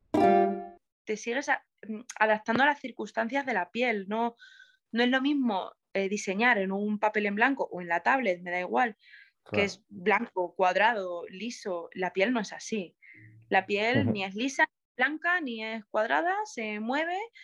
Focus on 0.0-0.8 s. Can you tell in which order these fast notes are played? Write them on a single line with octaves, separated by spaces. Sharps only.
E4 G4 F4 G3